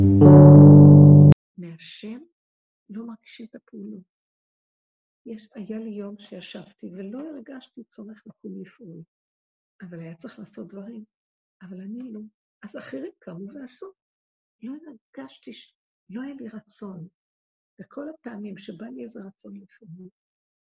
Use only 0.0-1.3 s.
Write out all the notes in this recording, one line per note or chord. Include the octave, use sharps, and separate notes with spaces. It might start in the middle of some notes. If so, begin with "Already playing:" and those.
Already playing: G2
D3 F#3
G2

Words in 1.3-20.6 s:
מהשם לא מרגישים את הפעולות. יש, היה לי יום שישבתי ולא הרגשתי צורך לקום לפעול, אבל היה צריך לעשות דברים, אבל אני לא. אז אחרים קמו ועשו. לא הרגשתי, לא היה לי רצון. וכל הפעמים שבא לי איזה רצון לפעול,